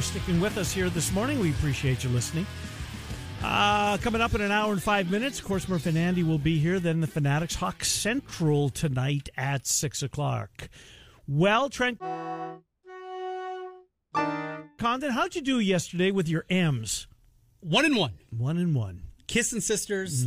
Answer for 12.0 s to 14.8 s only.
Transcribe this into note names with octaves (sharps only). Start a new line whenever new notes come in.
E3 F#4
F#4
D#3 D4 A5 D6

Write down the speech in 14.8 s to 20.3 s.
Condon, how'd you do yesterday with your M's? One and one. One and one. Kissing Sisters